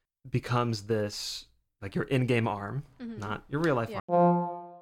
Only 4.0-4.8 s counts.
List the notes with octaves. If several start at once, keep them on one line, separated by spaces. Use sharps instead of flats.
F3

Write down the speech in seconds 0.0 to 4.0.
becomes this, like your in-game arm, not your real life Yeah.